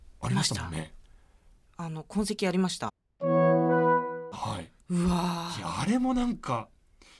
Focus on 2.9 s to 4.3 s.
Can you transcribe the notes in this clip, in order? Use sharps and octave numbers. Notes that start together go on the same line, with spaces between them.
E3 B3 C#5
B4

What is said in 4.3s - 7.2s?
はい。うわいやあれもなんか